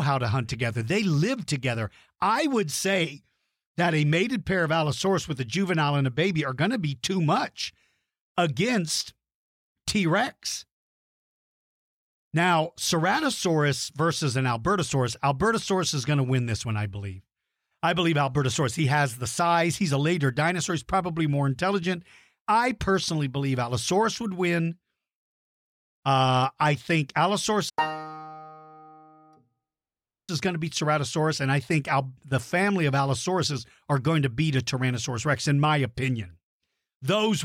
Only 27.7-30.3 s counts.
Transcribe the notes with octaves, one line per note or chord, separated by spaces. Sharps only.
D#3 A#5